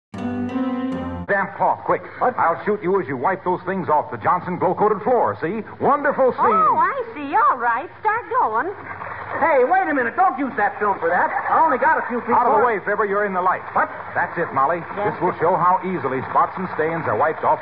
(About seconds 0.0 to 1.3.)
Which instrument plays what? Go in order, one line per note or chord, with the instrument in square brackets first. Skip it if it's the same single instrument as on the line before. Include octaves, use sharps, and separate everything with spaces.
[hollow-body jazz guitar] G2 B3
[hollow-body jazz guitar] B3 [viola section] C4
[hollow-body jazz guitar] F2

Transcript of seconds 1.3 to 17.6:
a damp cloth, quick. I'll shoot you as you wipe those things off the Johnson glow-coated floor. See? Wonderful scene. Oh, I see. All right. Start going. Hey, wait a minute. Don't use that film for that. I only got a few feet Out of the way, Fibber. You're in the light. What? That's it, Molly. This will show how easily spots and stains are wiped off